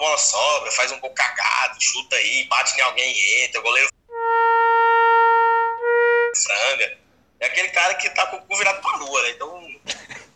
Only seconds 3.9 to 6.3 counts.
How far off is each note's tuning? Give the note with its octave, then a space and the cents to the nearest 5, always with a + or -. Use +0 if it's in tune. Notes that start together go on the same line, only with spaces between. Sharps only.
A#4 -20
A#4 +30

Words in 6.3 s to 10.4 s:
franga. É aquele cara que tá com o cu virado pra lua, né? Então.